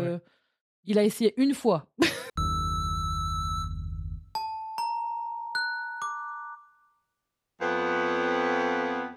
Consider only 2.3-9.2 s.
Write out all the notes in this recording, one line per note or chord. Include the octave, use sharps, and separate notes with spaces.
F#1 D#2 E6
A5
A#5
F#6
D6
F2 B3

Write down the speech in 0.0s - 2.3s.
Ouais. Il a essayé une fois.